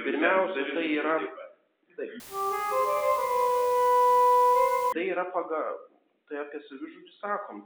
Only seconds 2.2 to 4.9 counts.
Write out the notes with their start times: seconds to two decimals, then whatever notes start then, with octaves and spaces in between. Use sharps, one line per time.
2.31 G4
2.51 G#4
2.72 C5
2.86 D5
3.02 C5
3.17 B4
4.54 C5
4.70 B4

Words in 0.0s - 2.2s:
Pirmiausia, tai yra, taip,